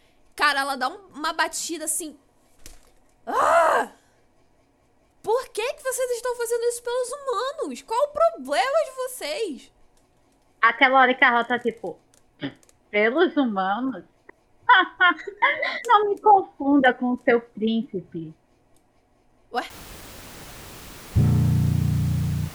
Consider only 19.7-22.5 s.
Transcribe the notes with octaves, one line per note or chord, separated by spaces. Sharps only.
F2 A#2 D3 G#3